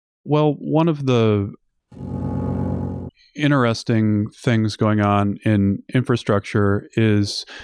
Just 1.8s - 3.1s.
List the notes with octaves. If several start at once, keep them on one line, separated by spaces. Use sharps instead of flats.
F#1 C2